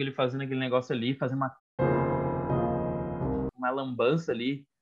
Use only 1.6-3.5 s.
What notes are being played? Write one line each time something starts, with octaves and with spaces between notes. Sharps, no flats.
F1 D#2 C#3 F3 C5
F1 D#2 C#3 F3 D#5
C2 C3 D#3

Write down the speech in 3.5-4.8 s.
uma lambança ali,